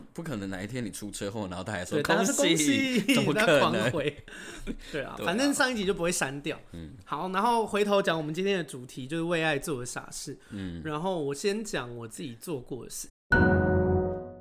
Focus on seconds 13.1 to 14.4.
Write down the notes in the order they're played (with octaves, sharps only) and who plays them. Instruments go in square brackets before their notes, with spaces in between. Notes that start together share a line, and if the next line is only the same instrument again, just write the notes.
[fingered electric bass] F#1 F2 E3 [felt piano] G#2 B3 A#5 [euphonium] F#3 [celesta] F#6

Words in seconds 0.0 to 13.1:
不可能哪一天你出车祸，然后他还说恭喜，恭喜 怎么可能？对啊，反正上一集就不会删掉。嗯，好，然后回头讲我们今天的主题，就是为爱做的傻事。嗯，然后我先讲我自己做过的事。